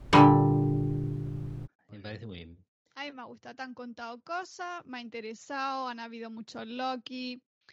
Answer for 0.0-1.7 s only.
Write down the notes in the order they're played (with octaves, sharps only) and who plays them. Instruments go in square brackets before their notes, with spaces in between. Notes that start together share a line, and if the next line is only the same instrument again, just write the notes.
[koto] A#2 D3 G3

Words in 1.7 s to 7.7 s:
Me parece muy bien. A mí me ha gustado. Te han contado cosas, me ha interesado, han habido muchos Loki.